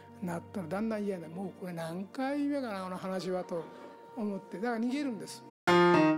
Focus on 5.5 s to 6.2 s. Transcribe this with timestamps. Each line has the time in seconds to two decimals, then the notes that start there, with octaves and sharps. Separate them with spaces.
5.67 F3 F4
5.94 D#3 D#4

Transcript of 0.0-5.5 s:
なったらだんだん嫌でもうこれ何回目かなこの話はと思って。だから逃げるんです。